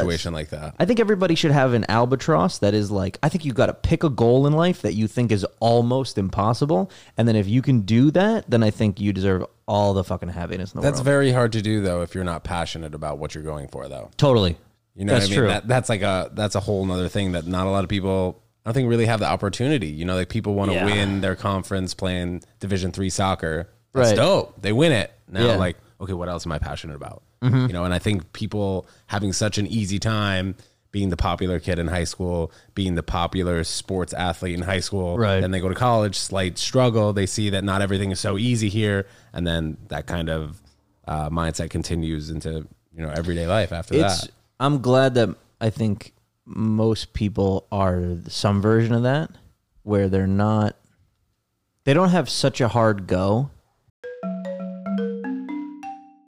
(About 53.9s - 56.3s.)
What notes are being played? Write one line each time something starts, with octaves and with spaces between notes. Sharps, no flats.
B4
F#3
C#5
F#3
G3
A#4
C4
D4
G5